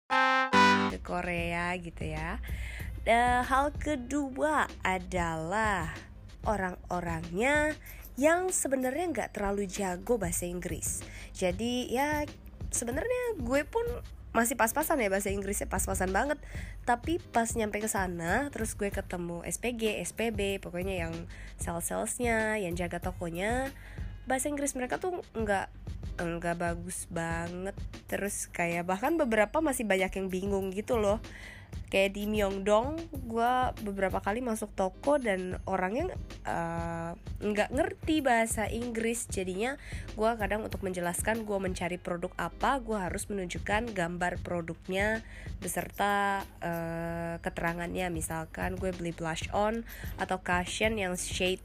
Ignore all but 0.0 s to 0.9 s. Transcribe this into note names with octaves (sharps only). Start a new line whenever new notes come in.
C4 G#5 A5 G6
G2 G3 B3 B4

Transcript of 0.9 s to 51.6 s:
ke Korea gitu ya. Uh, hal kedua adalah orang-orangnya yang sebenarnya nggak terlalu jago bahasa Inggris. Jadi ya sebenarnya gue pun masih pas-pasan ya bahasa Inggrisnya pas-pasan banget. Tapi pas nyampe ke sana terus gue ketemu SPG SPB pokoknya yang sales-salesnya yang jaga tokonya bahasa Inggris mereka tuh nggak nggak bagus banget. Terus kayak bahkan beberapa masih banyak yang bingung gitu loh kayak di Myeongdong gue beberapa kali masuk toko dan orangnya eh, nggak uh, ngerti bahasa Inggris. Jadinya gue kadang untuk menjelaskan gue mencari produk apa gue harus menunjukkan gambar produknya beserta uh, keterangannya. Misalkan gue beli blush on atau cushion yang shade